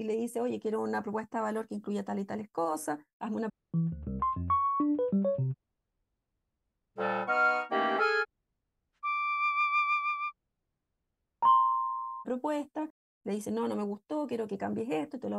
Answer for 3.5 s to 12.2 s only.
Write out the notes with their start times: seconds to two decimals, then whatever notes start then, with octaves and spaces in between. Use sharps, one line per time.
3.74 E3
3.92 D2
4.07 C2
4.22 C6
4.36 F2
4.50 C#6
4.80 D4
4.99 B4
5.12 G3
5.25 C#5
5.38 C3
6.98 F2 A#2 G3 A4
7.28 B3 D#4 D#5 C#6 F6
7.72 D#3 E3 A3 A#3 C#4 G4
7.99 G#4 A4 G#5 F6
9.03 D6
11.42 A#5 C6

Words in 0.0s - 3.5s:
le dices, oye, quiero una propuesta de valor que incluya tal y tales cosas, hazme una